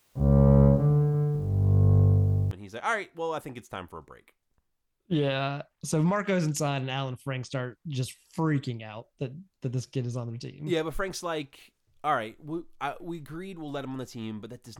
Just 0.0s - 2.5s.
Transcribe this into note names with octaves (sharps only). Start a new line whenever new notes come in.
C#2
D3
G1